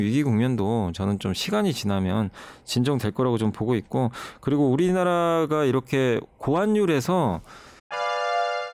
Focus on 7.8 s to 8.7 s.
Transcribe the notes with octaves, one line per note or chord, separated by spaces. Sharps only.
B4 D5 F5 G#5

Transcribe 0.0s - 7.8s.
위기 국면도 저는 좀 시간이 지나면 진정될 거라고 좀 보고 있고 그리고 우리나라가 이렇게 고환율에서